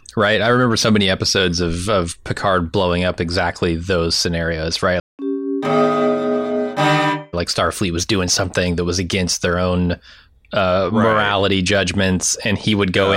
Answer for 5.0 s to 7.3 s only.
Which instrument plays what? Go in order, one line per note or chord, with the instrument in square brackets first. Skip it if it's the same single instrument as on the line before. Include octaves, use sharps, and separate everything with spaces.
[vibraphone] C#4 G4
[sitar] A2 D#3 [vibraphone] B3 G#4 D#5
[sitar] D3 D#3 G3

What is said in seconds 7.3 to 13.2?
Like Starfleet was doing something that was against their own uh, right. morality judgments, and he would go yeah.